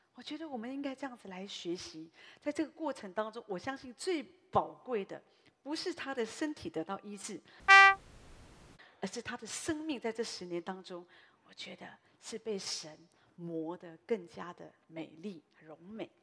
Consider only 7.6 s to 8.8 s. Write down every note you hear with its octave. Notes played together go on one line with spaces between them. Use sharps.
G4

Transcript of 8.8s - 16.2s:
而是他的生命在这十年当中，我觉得是被神磨得更加的美丽柔美。